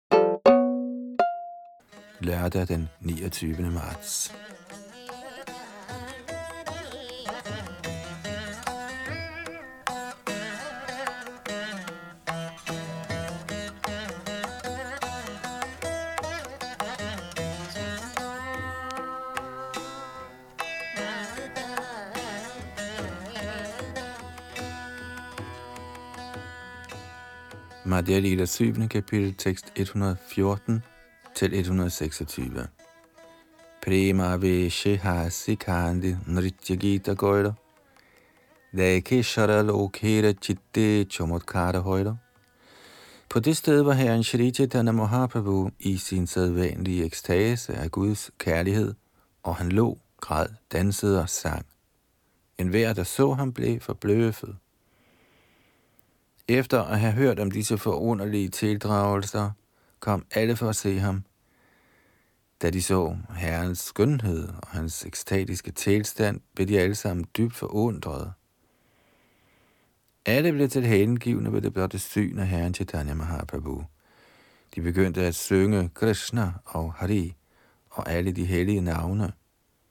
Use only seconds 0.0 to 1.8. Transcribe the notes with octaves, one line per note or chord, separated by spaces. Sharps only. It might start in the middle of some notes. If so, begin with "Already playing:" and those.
F3 G3 A4
B3 C#5
F5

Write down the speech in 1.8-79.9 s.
lørdag den 29. marts. Madhya Lila 7. kapitel, tekst 114 til 126. Prema Veshe Hasi Kandi Nritya Gita Goyra Dake Sharal Lokera Chitte Chomotkara Højder På det sted var herren Shri Chaitanya Mahaprabhu i sin sædvanlige ekstase af Guds kærlighed, og han lå, græd, dansede og sang. En hver, der så ham, blev forbløffet. Efter at have hørt om disse forunderlige tildragelser, kom alle for at se ham. Da de så herrens skønhed og hans ekstatiske tilstand, blev de alle sammen dybt forundrede. Alle blev til hengivne ved det blotte syn af herren Chaitanya Mahaprabhu. De begyndte at synge Krishna og Hari og alle de hellige navne.